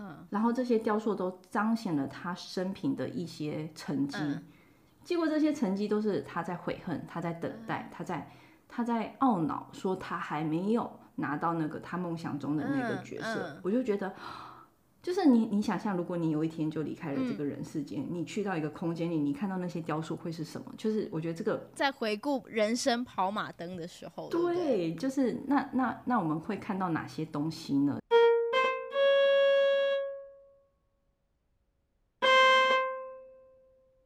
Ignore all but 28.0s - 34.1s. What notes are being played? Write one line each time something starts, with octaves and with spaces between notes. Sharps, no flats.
A#4
C5
C#5
C5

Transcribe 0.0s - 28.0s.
然后这些雕塑都彰显了他生平的一些成绩。结果这些成绩都是他在悔恨，他在等待，他在他在懊恼，说他还没有拿到那个他梦想中的那个角色。我就觉得。就是你，你想象，如果你有一天就离开了这个人世间，你去到一个空间里，你看到那些雕塑会是什么？就是我觉得这个在回顾人生跑马灯的时候，对，就是那那那我们会看到哪些东西呢？